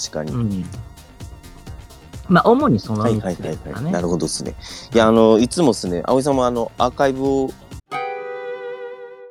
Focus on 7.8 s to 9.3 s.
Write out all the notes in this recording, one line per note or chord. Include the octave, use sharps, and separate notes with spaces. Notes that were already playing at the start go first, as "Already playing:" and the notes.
G4 G#4 B4 F#5 G5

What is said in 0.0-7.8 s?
確かに。うん。まあ、主にその3はいはいはい。はい。なるほどですね。いや、あの、いつもですね、葵さんもあの、アーカイブを